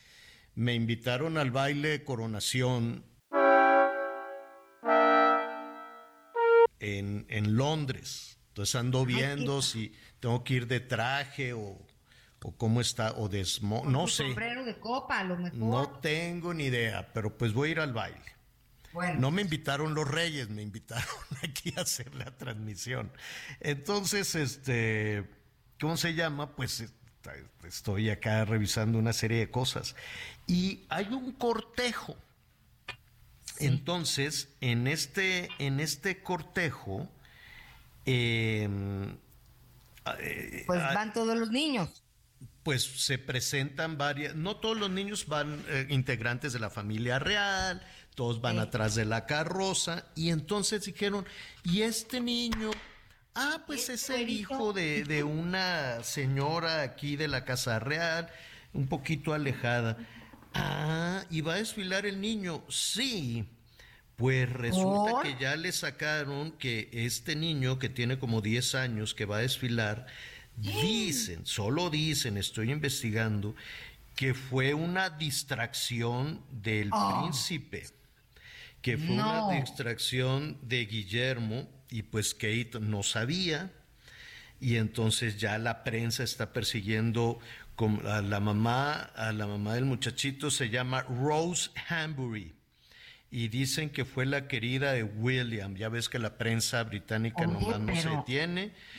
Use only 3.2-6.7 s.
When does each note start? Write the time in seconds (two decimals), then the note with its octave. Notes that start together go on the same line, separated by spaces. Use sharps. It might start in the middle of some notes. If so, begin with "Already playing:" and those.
3.34 C#4 E4 G4 C#5 G5
4.84 A#3 D4 A#4 E5 G5
6.35 A#4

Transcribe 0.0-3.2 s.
Me invitaron al baile de coronación